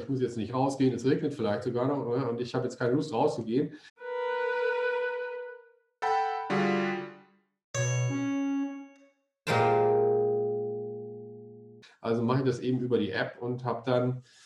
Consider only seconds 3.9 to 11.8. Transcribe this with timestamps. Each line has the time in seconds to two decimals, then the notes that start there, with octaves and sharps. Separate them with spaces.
4.02 A#4 B4
6.02 A4 F#5 G5 A5 B5
6.50 D3 G3 F4 F#4 G#4
7.75 B2 C#5
8.10 C#4
9.47 A#2 G#3 G4 A#4 C5 A5